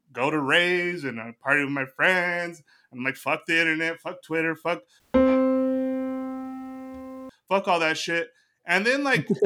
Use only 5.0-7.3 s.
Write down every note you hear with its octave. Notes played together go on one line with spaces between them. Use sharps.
C4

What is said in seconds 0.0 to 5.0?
go to raves and I party with my friends. And I'm like, fuck the internet, fuck Twitter, fuck,